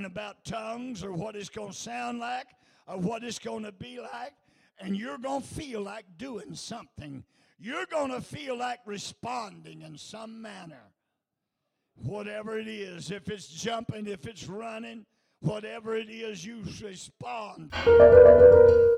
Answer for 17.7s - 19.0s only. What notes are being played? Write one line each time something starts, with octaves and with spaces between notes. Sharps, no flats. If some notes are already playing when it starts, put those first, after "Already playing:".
A#4
D5
B4
D5
B4
A#4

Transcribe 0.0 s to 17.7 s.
about tongues or what it's going to sound like or what it's going to be like, and you're going to feel like doing something. You're going to feel like responding in some manner. Whatever it is, if it's jumping, if it's running, whatever it is, you respond